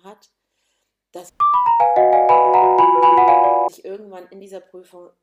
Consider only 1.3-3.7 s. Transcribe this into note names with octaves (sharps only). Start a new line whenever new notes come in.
D6
B5
A#5
B4 F5 G#5
F#4 D#5 F#5
D5 F5 G#5
B4 G#5 B5
F#4
F#5 A#5
F#4
F4 G#5 B5
B4
G#5 B5
F4
F#5
D5 F5 G#5
D5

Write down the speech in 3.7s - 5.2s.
ich irgendwann in dieser Prüfung